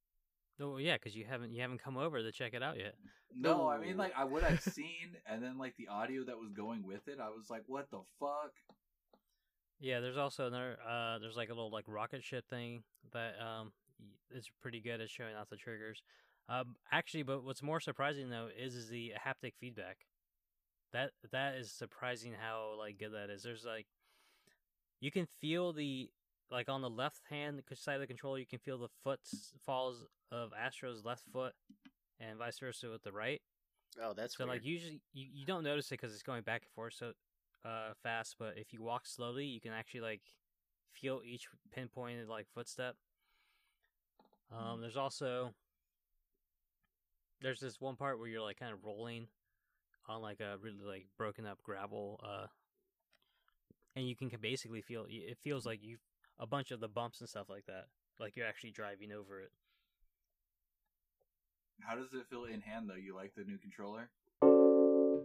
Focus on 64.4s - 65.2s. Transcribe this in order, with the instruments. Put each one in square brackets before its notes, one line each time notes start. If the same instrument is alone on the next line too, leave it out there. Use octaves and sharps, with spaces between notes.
[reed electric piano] C#4 F#4 A4 C5 D5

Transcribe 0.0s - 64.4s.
Oh yeah, because you haven't you haven't come over to check it out yet. No, I mean like I would have seen, and then like the audio that was going with it, I was like, "What the fuck?" Yeah, there's also another. Uh, there's like a little like rocket ship thing that um is pretty good at showing off the triggers. Um, actually, but what's more surprising though is is the haptic feedback. That that is surprising how like good that is. There's like, you can feel the like on the left hand side of the controller, you can feel the footfalls of Astro's left foot, and vice versa with the right. Oh, that's So weird. like usually you, you don't notice it because it's going back and forth so uh fast, but if you walk slowly, you can actually like feel each pinpointed like footstep. Um, Hmm. there's also there's this one part where you're like kind of rolling on like a really like broken up gravel, uh, and you can basically feel it feels like you a bunch of the bumps and stuff like that, like you're actually driving over it. How does it feel in hand though? You like the new controller?